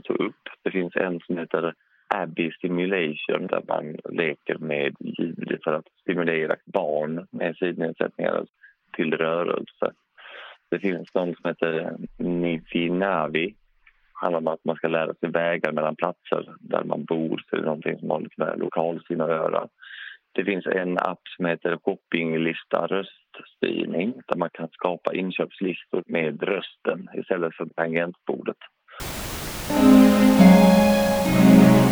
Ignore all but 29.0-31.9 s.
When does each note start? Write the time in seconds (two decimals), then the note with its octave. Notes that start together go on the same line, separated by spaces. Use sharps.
29.70 G#3 C4 D4
30.38 F#3 G#3 F5 G#5
31.25 C3 F#3 G#3 D#4